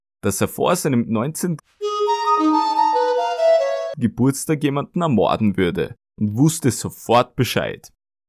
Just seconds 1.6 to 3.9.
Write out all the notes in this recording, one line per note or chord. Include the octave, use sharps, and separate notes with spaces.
G#4
A#5
D#6
D#4
A5
A#5
B4
F5
E5
C#5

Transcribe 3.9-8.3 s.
Geburtstag jemanden ermorden würde und wusste sofort Bescheid.